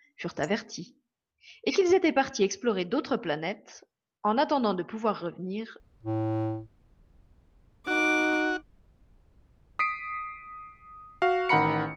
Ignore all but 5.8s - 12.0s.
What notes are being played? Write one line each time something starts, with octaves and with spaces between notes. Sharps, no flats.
A2
D#4 F#4 D6
D#6 B6 C7 D7
F#4 F5
A1 D#3 F#5 A#5 B5 C#7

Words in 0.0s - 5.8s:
furent avertis, et qu'ils étaient partis explorer d'autres planètes en attendant de pouvoir revenir